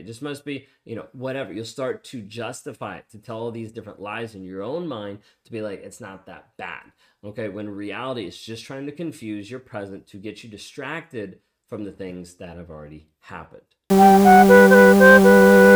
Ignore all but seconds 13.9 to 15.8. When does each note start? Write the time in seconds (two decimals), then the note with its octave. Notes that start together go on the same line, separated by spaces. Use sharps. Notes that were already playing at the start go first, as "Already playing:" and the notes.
Already playing: G3
13.99 G5
14.24 F#5
14.49 B4
14.70 C5
14.74 B4
14.99 C5
15.24 B4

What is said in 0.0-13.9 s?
Just must be, you know, whatever. You'll start to justify it, to tell all these different lies in your own mind to be like, it's not that bad. Okay. When reality is just trying to confuse your present to get you distracted from the things that have already happened.